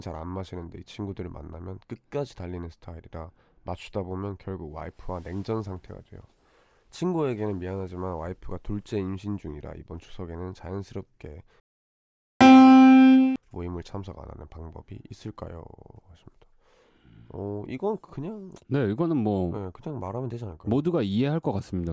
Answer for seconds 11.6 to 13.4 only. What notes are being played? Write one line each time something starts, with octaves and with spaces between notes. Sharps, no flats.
C4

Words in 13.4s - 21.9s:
모임을 참석 안 하는 방법이 있을까요? 하십니다. 어, 이건 그냥 네, 이거는 뭐 네, 그냥 말하면 되지 않을까요? 모두가 이해할 것 같습니다.